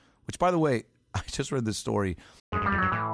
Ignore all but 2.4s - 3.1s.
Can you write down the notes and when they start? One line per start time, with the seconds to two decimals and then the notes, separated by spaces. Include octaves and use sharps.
2.52 F#2 G#3
2.62 G2
2.66 G3
2.72 F2
2.78 G2 F#3
2.92 A2 E3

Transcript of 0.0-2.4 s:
Which, by the way, I just read this story